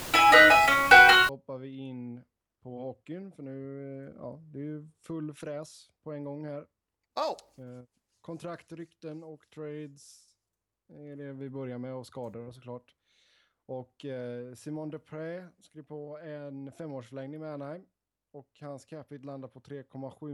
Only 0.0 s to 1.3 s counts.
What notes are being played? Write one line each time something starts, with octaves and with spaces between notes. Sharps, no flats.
E4 G#5
D#4 B4
E5 G#5
C#4
F#4 B4 G5 G6
F#4 C6 F6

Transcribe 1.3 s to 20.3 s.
hoppar vi in på hockeyn för nu, ja, det är full fräs på en gång här. Oh. kontrakt, rykten och trades är det vi börjar med och skador såklart. Och eh, Simon Dupré skrev på en femårsförlängning med Anaheim och hans capita landar på 3,7